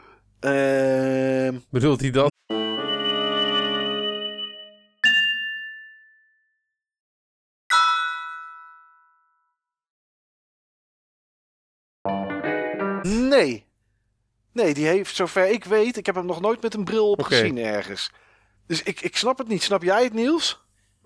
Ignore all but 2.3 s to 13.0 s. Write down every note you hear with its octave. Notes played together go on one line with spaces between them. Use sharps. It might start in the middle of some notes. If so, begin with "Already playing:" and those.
A2 G5 B5 F#7
C#3 G#3 D4 G#4 D#5
A6 F7
B5 E6 F#6 B6
G2 D5
D4
D#4 F#4 G#4 B4
G3 G4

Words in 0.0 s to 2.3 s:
Ehm Bedoelt hij dat?